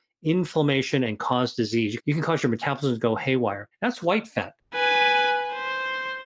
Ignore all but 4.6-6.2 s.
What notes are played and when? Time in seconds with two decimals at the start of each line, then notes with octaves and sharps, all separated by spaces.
4.74 B4 G#5
5.54 C5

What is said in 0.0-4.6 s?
inflammation and cause disease. You can cause your metabolism to go haywire. That's white fat.